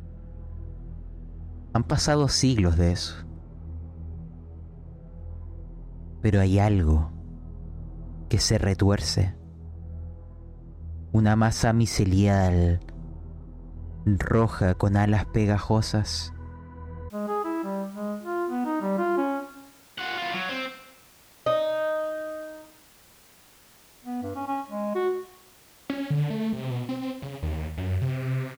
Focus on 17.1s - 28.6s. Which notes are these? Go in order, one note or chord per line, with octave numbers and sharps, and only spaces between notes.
G#3
G#4
E4
G3
G#3
F4
B3
D#4
G3
F4
C#4
F4 F#5
B3 F4
F#3
C4
D#4
B3
G2
C#4
C#4
G#3
F#4
C#4
D3
A3
C3
B2
C4
C#3
D#2
F#2
C3